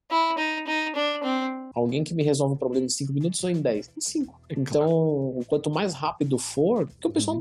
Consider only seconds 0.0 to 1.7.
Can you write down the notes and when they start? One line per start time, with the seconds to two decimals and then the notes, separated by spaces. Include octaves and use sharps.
0.11 E4
0.38 D#4
0.67 D#4
0.95 D4
1.23 C4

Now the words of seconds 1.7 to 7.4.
Alguém que me resolve um problema em 5 minutos ou em 10? Em 5. É então, claro. quanto mais rápido for, porque o pessoal uhum.